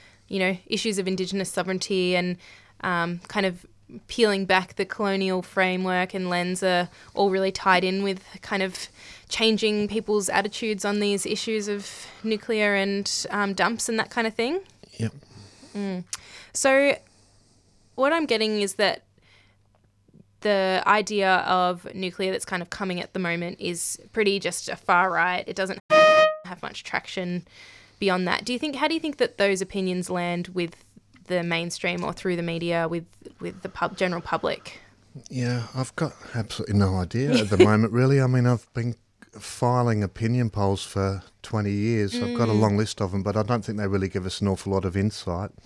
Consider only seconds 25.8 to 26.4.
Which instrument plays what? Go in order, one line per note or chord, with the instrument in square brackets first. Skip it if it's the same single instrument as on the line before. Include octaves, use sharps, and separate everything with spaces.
[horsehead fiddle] D#5